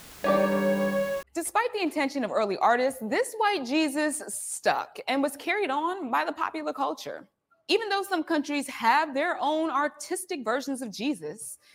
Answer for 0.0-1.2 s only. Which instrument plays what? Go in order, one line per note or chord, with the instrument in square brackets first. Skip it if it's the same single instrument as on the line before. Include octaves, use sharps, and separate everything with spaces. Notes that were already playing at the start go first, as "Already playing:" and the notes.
[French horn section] D3 E3 G3 [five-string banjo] D#4 G4 D5 [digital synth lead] C#5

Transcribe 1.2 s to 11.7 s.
Despite the intention of early artists, this white Jesus stuck and was carried on by the popular culture. Even though some countries have their own artistic versions of Jesus,